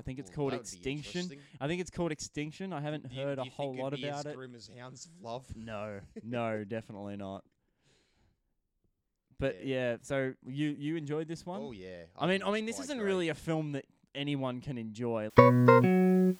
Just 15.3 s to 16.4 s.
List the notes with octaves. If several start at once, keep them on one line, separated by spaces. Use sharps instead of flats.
B2 B4 C#5
A#4 C5
F#3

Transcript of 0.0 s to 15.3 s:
I think it's Well, called that would be Extinction. I think it's called Extinction. I haven't Do you- heard do a you whole lot about it. Grim as Hounds of Love. No, no, definitely not. But Yeah. yeah, so you you enjoyed this one? Oh yeah. I mean, I mean, this isn't great. really a film that anyone can enjoy.